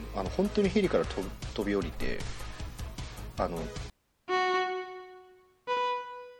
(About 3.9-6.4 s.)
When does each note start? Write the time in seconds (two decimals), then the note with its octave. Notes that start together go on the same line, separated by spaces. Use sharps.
4.29 F#4
5.68 B4